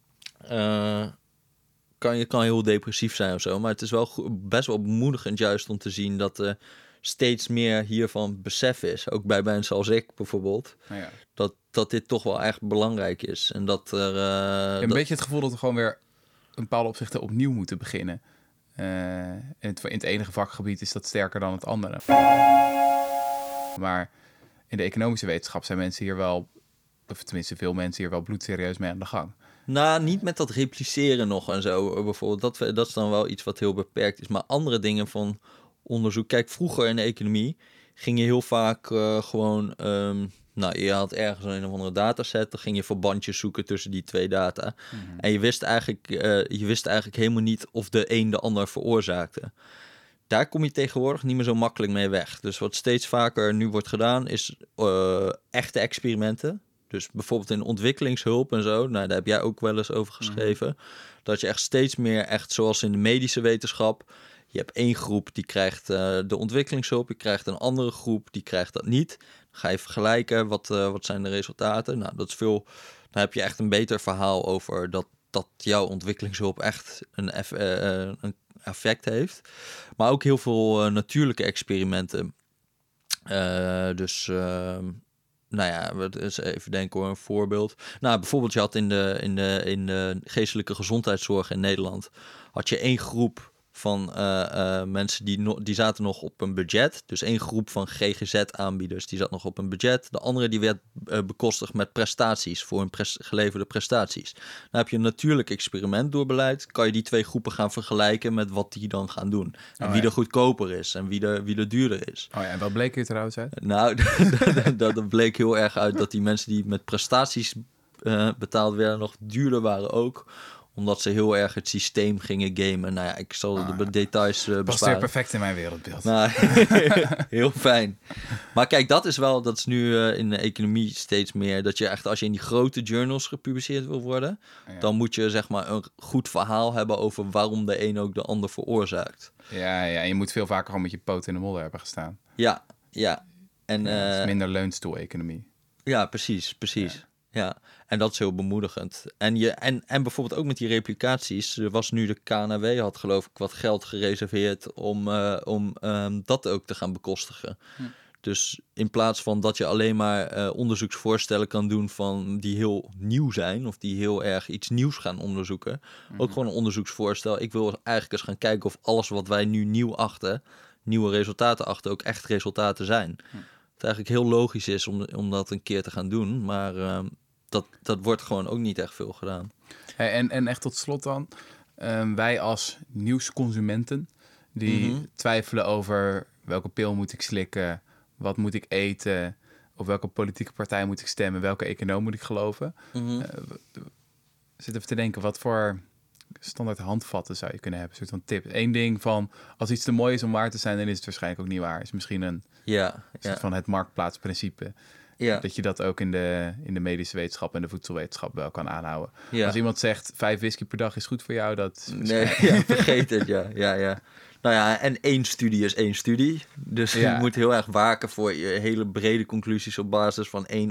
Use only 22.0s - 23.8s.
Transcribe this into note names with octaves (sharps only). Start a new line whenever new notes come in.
C#4 F5 G#5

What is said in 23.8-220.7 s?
Maar in de economische wetenschap zijn mensen hier wel, of tenminste veel mensen hier wel bloedserieus mee aan de gang. Nou, niet met dat repliceren nog en zo bijvoorbeeld. Dat, dat is dan wel iets wat heel beperkt is. Maar andere dingen van onderzoek. Kijk, vroeger in de economie ging je heel vaak eh, gewoon... ehm, nou, je had ergens een of andere dataset. Dan ging je verbandjes zoeken tussen die twee data. En je wist, eigenlijk, eh, je wist eigenlijk helemaal niet of de een de ander veroorzaakte. Daar kom je tegenwoordig niet meer zo makkelijk mee weg. Dus wat steeds vaker nu wordt gedaan, is eh, echte experimenten. Dus bijvoorbeeld in ontwikkelingshulp en zo. Nou, daar heb jij ook wel eens over geschreven. Dat je echt steeds meer, echt zoals in de medische wetenschap. Je hebt één groep die krijgt eh, de ontwikkelingshulp. Je krijgt een andere groep die krijgt dat niet. Dan ga je vergelijken, wat, eh, wat zijn de resultaten? Nou, dat is veel... Dan heb je echt een beter verhaal over dat, dat jouw ontwikkelingshulp echt een, eff- eh, een effect heeft. Maar ook heel veel natuurlijke experimenten. Dus, ehm, nou ja, eens even denken hoor, een voorbeeld. Nou, bijvoorbeeld je had in de, in de, in de geestelijke gezondheidszorg in Nederland... had je één groep van eh, eh, mensen die, no die zaten nog op een budget. Dus één groep van GGZ-aanbieders die zat nog op een budget. De andere die werd eh, bekostigd met prestaties voor hun pres geleverde prestaties. Dan heb je een natuurlijk experiment doorbeleid. Kan je die twee groepen gaan vergelijken met wat die dan gaan doen. En Oh, wie ja. er goedkoper is en wie er, wie er duurder is. Oh ja, en wat bleek hier trouwens uit? Nou, dat, bleek heel erg uit dat die mensen die met prestaties betaald werden nog duurder waren ook omdat ze heel erg het systeem gingen gamen. Nou ja, ik zal Ah, de details eh Past weer perfect in mijn wereldbeeld. Nou, heel fijn. Maar kijk, dat is wel, dat is nu eh, in de economie steeds meer, dat je echt, als je in die grote journals gepubliceerd wil worden, Ja. dan moet je zeg maar een goed verhaal hebben over waarom de een ook de ander veroorzaakt. Ja, ja, en je moet veel vaker gewoon met je poot in de modder hebben gestaan. Ja, ja. En, Ja, het eh, is minder leunstoel-economie. Ja, precies, precies. Ja. En dat is heel bemoedigend. En, je, en, en bijvoorbeeld ook met die replicaties. Er was nu de KNW, had geloof ik wat geld gereserveerd om, eh, om ehm, dat ook te gaan bekostigen. Hm. Dus in plaats van dat je alleen maar eh, onderzoeksvoorstellen kan doen van die heel nieuw zijn of die heel erg iets nieuws gaan onderzoeken, ook gewoon een onderzoeksvoorstel. Ik wil eigenlijk eens gaan kijken of alles wat wij nu nieuw achten, nieuwe resultaten achten, ook echt resultaten zijn. Het eigenlijk heel logisch is om, om dat een keer te gaan doen, maar ehm, dat, dat wordt gewoon ook niet echt veel gedaan. Hey, en, en echt tot slot dan, ehm, wij als nieuwsconsumenten, die Mhm. twijfelen over welke pil moet ik slikken, wat moet ik eten, op welke politieke partij moet ik stemmen, welke econoom moet ik geloven. Mhm. Eh, w- Ik zit even te denken, wat voor standaard handvatten zou je kunnen hebben? Een soort van tip. Eén ding van, als iets te mooi is om waar te zijn, dan is het waarschijnlijk ook niet waar. Is misschien een Ja, soort ja, van het marktplaatsprincipe. Ja, Dat je dat ook in de, in de medische wetenschap en de voedselwetenschap wel kan aanhouden. ja. Als iemand zegt, vijf whisky per dag is goed voor jou, dat is Nee, ja, vergeet het, ja, ja, ja. Nou ja, en één studie is één studie. Dus je moet heel erg waken voor je hele brede conclusies op basis van één